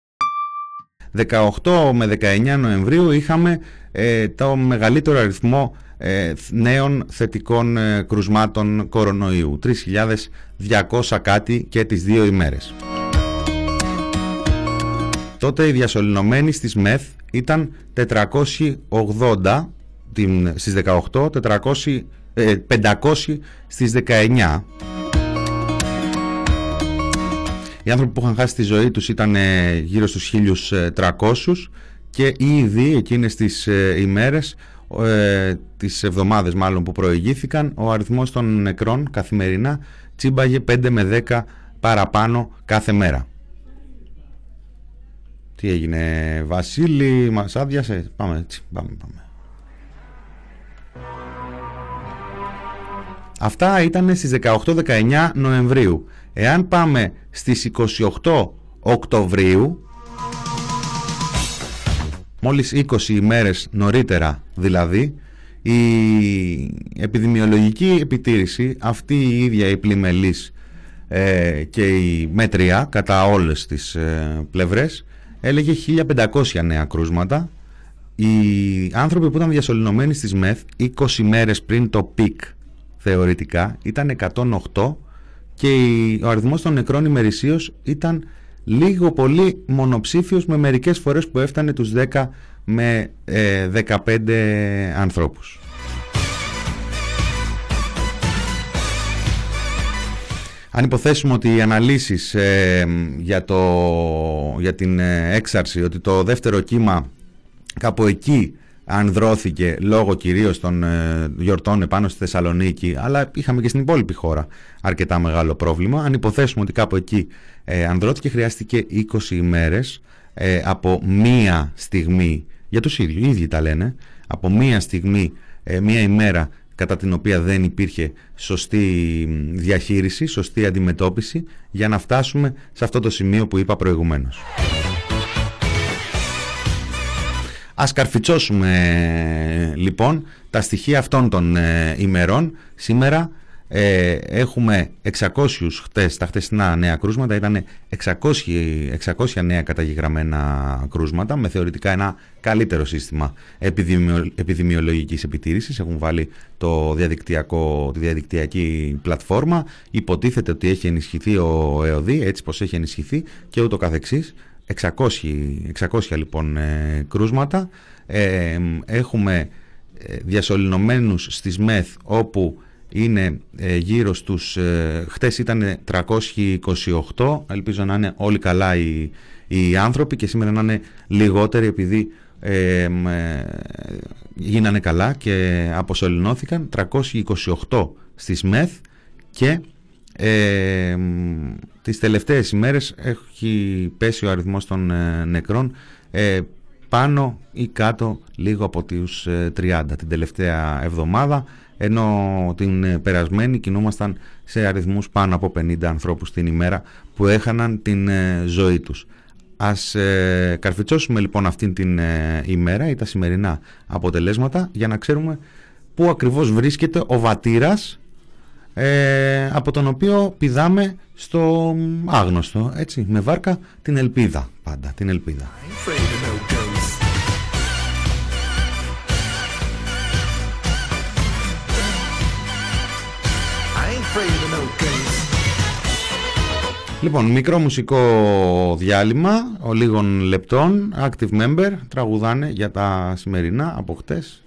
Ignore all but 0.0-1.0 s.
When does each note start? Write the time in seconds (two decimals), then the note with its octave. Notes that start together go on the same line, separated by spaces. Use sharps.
0.21 D6